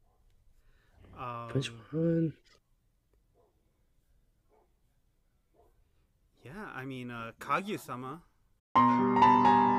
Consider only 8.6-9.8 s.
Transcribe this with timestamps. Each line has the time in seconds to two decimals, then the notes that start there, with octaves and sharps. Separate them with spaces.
8.75 B2 A#5 C6
8.99 G3
9.16 A#5
9.22 B2 A5 B5
9.45 G3 G#5 A#5